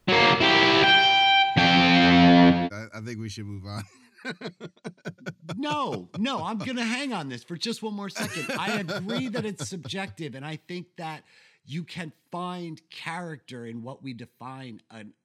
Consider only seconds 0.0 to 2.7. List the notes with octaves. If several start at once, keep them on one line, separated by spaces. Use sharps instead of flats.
F#3 A#3
E4 G4
G5
F2 G5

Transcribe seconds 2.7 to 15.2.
I, I think we should move on. no, no, I'm going to hang on this for just one more second. I agree that it's subjective, and I think that you can find character in what we define a